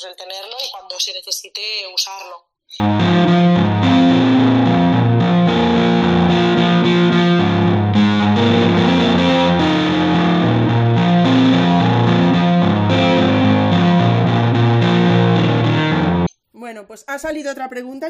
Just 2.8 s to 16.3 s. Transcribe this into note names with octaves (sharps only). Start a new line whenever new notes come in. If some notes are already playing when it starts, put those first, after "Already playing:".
Already playing: G#2 D#4
F3
F3
G#2
F3 C4
A#2
A#2
F3
A#2
F3
F2 A#3
F3
F2
F3
F3
F3
F3
G#2
G#2
G#2 G#3
G#2
A#3
F3
F2 A#3
C4
A#3
F2
C4
F2
F3 D#4
F2
F3
A#2
A#2
F3
A#2 C4
F3
A#2
F3
F3
G#2
F3 C4
G#2
G#2
F3
A#2
A#2
A#2
F3
A#2
D#3
D#3
F2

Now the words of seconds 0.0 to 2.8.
el tenerlo y cuando se necesite usarlo.